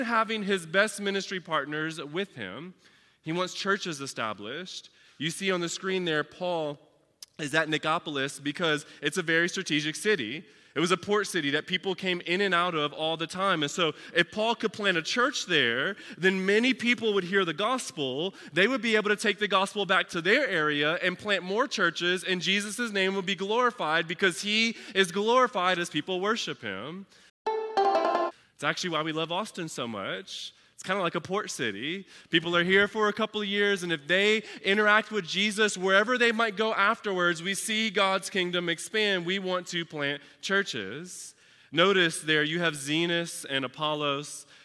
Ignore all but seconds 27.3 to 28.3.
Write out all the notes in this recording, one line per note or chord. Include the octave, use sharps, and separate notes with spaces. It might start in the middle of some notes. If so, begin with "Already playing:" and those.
A4
G4
F4
E4
F4
F4